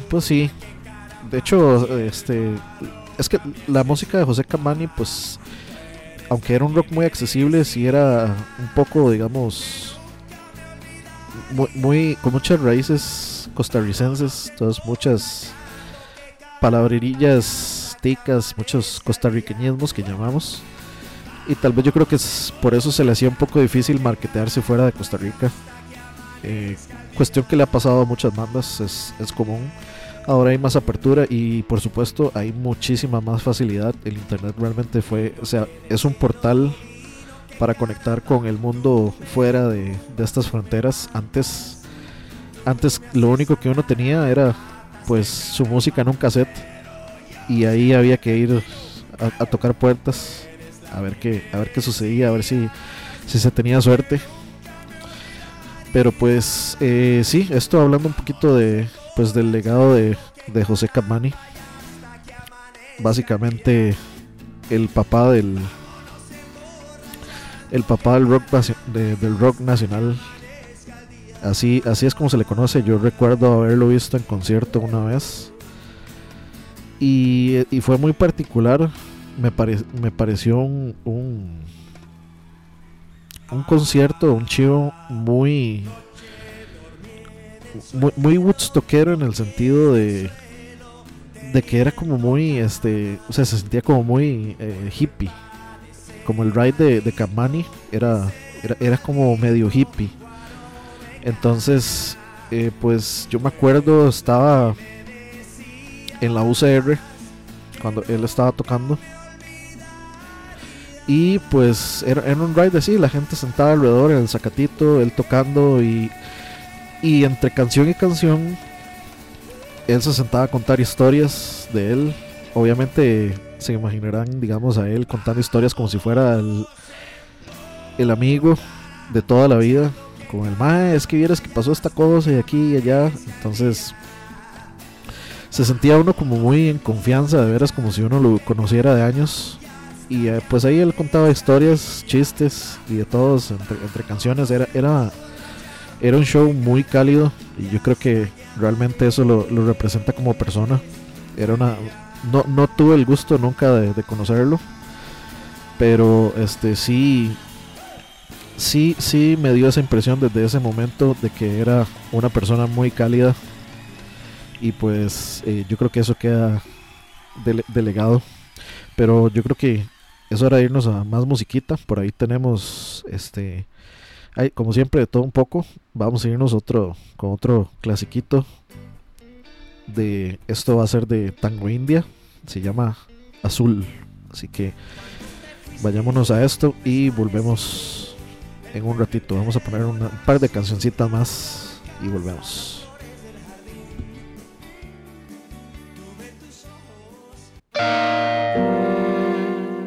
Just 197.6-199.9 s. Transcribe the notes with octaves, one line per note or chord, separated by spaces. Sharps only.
A#3 D#4 D5 F5
F#3 G3 B3 F4 A#4